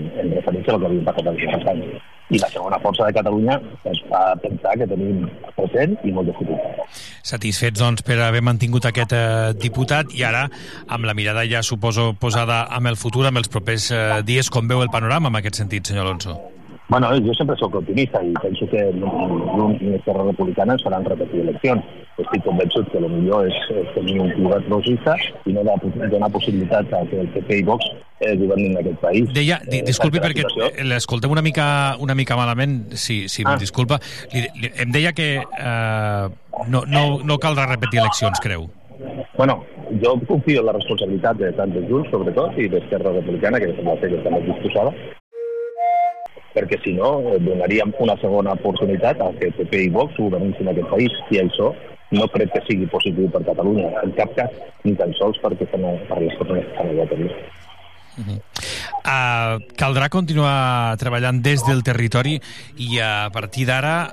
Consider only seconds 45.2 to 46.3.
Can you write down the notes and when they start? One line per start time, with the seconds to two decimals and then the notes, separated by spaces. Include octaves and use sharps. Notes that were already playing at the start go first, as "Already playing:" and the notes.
45.34 A#4
45.77 F5